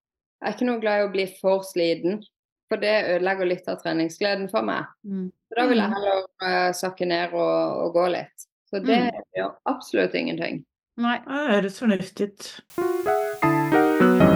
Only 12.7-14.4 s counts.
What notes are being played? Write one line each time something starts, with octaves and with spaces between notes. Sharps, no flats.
F4 F#4
G#4 E5 F#5
D3 E4 A5 B5 D#6 C7
D#4 G4 A#4 F#5
F#3 B3 E6 F#6
G1 F2 E3 G3 C#4 D#5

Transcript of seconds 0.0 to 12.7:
Jeg er ikke noe glad i å bli for sliten, for det ødelegger litt av treningsgleden for meg. Mm. Så da vil jeg heller uh, sakke ned og, og gå litt. Så det Mm. gjør absolutt ingenting. Nei, Det høres fornuftig ut.